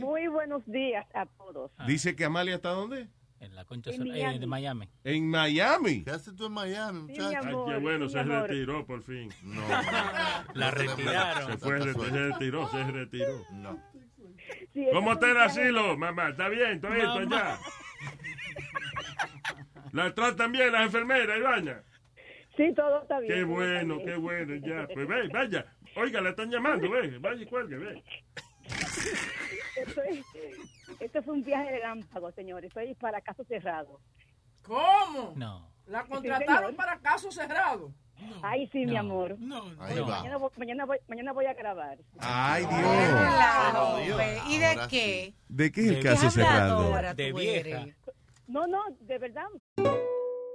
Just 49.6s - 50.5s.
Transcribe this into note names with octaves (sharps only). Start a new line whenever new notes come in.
G4
C#5
B4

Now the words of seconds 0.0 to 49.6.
Muy buenos días a todos. Dice que Amalia está dónde? En la concha En Sol- eh, Miami. de Miami. En Miami. ¿Qué haces tú en Miami, Sí, mi muchacho? Ay, amor, qué bueno, sí, se retiró por fin. No. La retiraron. Se fue, se retiró, se retiró. No. Sí, ¿Cómo está el asilo, mamá? ¿Está bien? ¿Todo esto Mamá. ya? ¿La tratan bien las enfermeras, Ibaña? Sí, todo está bien. Qué está bueno, bien. qué bueno, ya. Pues ve, vaya. Oiga, la están llamando, ve. Vaya y cuelgue, ve. Esto, es- esto fue un viaje de lámpago, señores. Estoy para caso cerrado. ¿Cómo? No. ¿La contrataron para caso cerrado? Ay, sí, mi No. amor. Ahí No. va. Mañana, voy- mañana, voy, mañana voy a grabar. Ay, Dios. Ve. ¿Y de Ahora qué? ¿De qué es el ¿Qué caso ¿Qué cerrado? De vieja. No, no, de verdad.